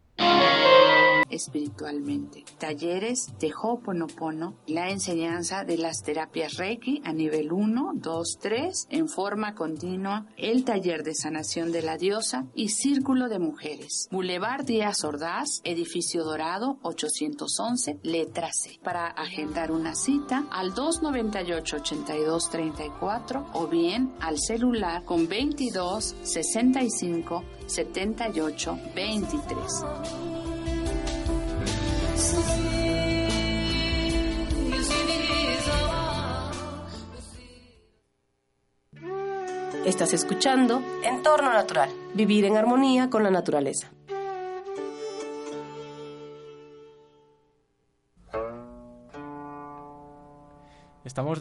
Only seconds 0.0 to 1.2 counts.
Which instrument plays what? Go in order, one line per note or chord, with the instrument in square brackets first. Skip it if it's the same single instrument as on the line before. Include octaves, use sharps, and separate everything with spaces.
[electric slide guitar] G#2 C#3 [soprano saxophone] F4
[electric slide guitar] D#3 [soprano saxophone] C#5
[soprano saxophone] C5
B5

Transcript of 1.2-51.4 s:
espiritualmente. Talleres de Ho'oponopono, la enseñanza de las terapias Reiki a nivel 1, 2, 3 en forma continua, el taller de sanación de la diosa y Círculo de Mujeres. Boulevard Díaz Ordaz, edificio Dorado 811, letra C. Para agendar una cita al 298-8234 o bien al celular con 22 65 78 23. Estás escuchando Entorno Natural, vivir en armonía con la naturaleza. Estamos